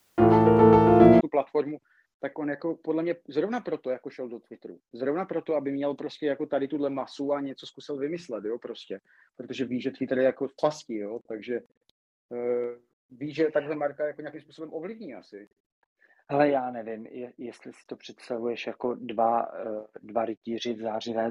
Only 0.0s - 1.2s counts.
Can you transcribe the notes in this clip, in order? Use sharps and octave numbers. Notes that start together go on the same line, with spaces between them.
A2 E3 A3 F4
A4
A#4
A2 E3 A3 A4
A4
F4
A#2 F3 A#3 E4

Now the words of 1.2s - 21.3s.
platformu, tak on jako podle mě zrovna proto jako šel do Twitteru. Zrovna proto, aby měl prostě jako tady tuhle masu a něco zkusil vymyslet, jo, prostě. Protože ví, že Twitter je jako v pasti, jo, takže uh, ví, že takhle Marka jako nějakým způsobem ovlivní asi. Ale já nevím, je, jestli si to představuješ jako dva, uh, dva rytíři v zářivé